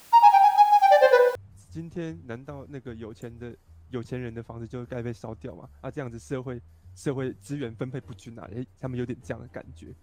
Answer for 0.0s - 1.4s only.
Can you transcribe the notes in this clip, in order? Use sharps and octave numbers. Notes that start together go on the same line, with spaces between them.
A#5
G#5
G5
G#5
G#5
G#5
G5
D5
C5
B4